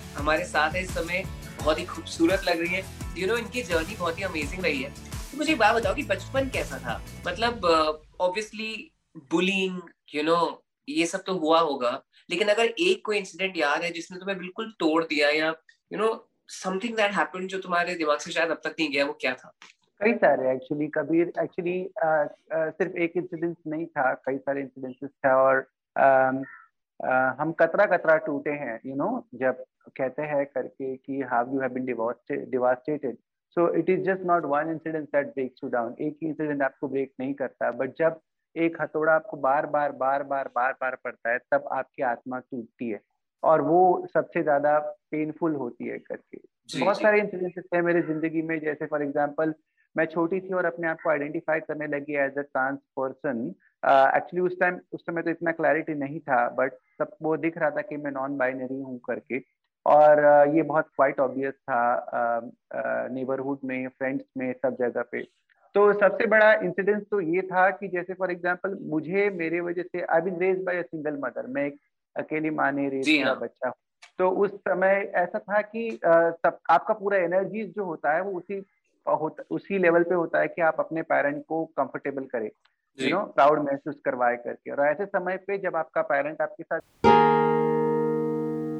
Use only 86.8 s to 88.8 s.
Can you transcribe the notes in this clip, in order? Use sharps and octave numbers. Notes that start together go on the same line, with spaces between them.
D#3 A#3 G#4 A#4